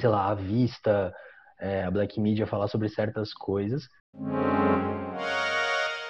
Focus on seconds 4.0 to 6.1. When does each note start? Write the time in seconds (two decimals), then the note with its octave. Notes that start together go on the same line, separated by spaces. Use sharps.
4.16 F#2 D3 G#3 C4 C#4
5.12 A#4 C#5 D#5 F5 F#5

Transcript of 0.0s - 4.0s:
sei lá, a Vista, é, a Black Media falar sobre certas coisas,